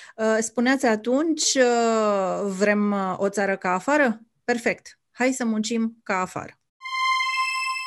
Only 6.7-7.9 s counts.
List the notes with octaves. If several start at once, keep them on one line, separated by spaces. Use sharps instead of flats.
C6
E7